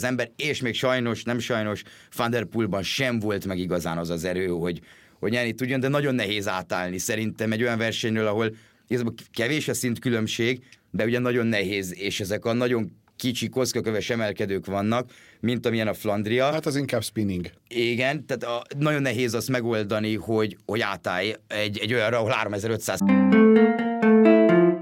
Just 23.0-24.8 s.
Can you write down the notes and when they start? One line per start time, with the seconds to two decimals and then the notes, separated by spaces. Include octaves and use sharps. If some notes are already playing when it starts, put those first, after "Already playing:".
Already playing: G2
23.09 C4
23.32 A3
23.56 A#3
23.79 A#3
24.02 A3
24.25 E4
24.49 F3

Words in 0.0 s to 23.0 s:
ember, és még sajnos, nem sajnos, Van sem volt meg igazán az az erő, hogy, hogy nyerni tudjon, de nagyon nehéz átállni szerintem egy olyan versenyről, ahol igazából kevés a szint különbség, de ugye nagyon nehéz, és ezek a nagyon kicsi koszkaköves emelkedők vannak, mint amilyen a Flandria. Hát az inkább spinning. Igen, tehát a, nagyon nehéz azt megoldani, hogy, hogy átállj egy, egy olyanra, ahol 3500